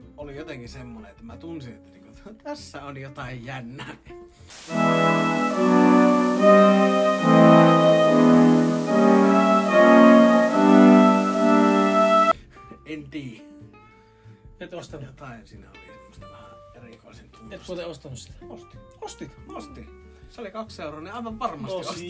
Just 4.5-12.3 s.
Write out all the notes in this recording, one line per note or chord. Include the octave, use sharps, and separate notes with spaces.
E3 G#3 B3 D4 E5
F#3 B3 D4 D5
G3 C4 D#5
D#5
E3 A3 C4
E3 G#3 B3 D4
G3 A#3 C#4 D#5
E5
F3 A#3 C#4 D#5
G3 B3 D4 E5
G3 A#3 D4 E5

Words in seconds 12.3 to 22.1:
en tiedä. Et ostanut. Jotain siinä oli semmoista vähän erikoisen Et tuntusta. muuten ostanut sitä. Ostin. Ostit. Osti. Se oli kaksi euroa, niin aivan varmasti No ostin.